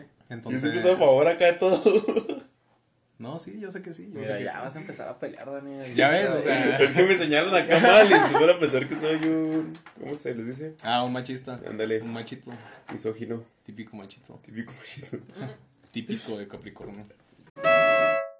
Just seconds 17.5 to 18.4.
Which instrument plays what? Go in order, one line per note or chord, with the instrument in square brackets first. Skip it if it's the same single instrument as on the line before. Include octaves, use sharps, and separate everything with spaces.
[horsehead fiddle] C#5 E5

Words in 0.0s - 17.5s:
Yo Entonces... siempre estoy a favor acá de todo. No, sí, yo sé que sí. Yo Mira, sé que ya sí. vas a empezar a pelear, Daniel. Ya ves, o sea... Es que me señalan acá mal y van a pensar que soy un. ¿Cómo se les dice? Ah, un machista. Ándale. Un machito. Misógino. Típico machito. Típico machito. Típico de Capricornio.